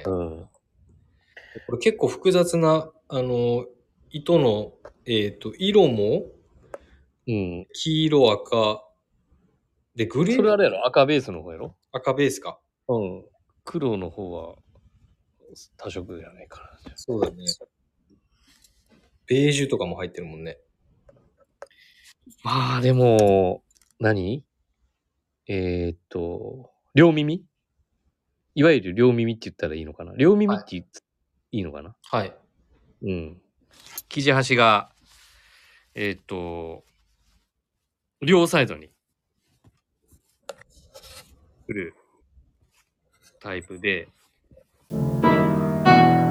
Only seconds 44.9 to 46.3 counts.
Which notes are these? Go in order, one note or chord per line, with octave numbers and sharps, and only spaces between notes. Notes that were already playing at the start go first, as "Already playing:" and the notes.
Already playing: F1 D#2 C#3 F3 A3
F#2 D#3 G3 A#3 D#4 E4
E1 E2 B2 F#4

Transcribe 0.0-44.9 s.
うん。これ結構複雑な、あの、糸の、えっ、と、色も、うん。黄色、赤、で、グレー、それあれやろ？赤ベースの方やろ？赤ベースか。うん。黒の方は多色じゃないかな。そうだね。ベージュとかも入ってるもんね。まあでも、何？えーっと、両耳？いわゆる両耳って言ったらいいのかな？両耳って言っいいのかな？はい。うん。生地端が、えーっと、両サイドに、来るタイプで、